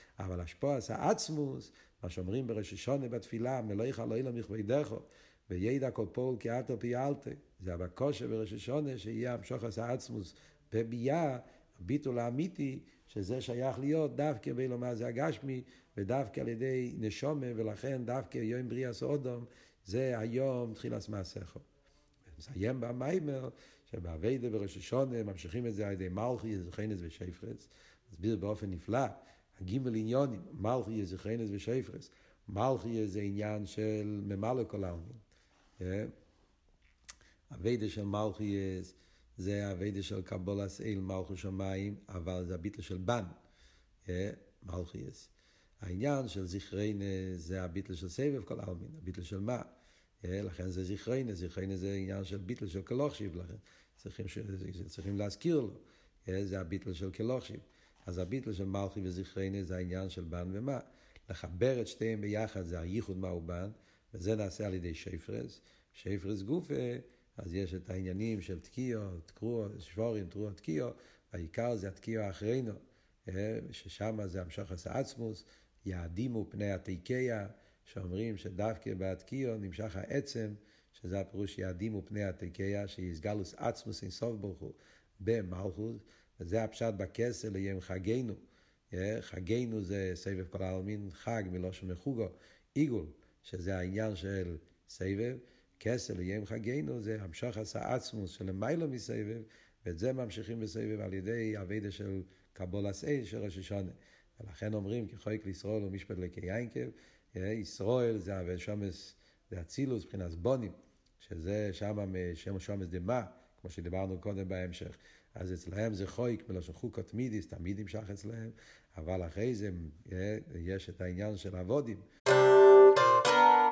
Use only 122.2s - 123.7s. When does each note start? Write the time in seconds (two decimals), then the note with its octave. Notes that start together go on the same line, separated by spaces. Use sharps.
122.26 C3 G3 D4
122.96 A#2 C5 D5
123.25 B3 D4 A4 A#4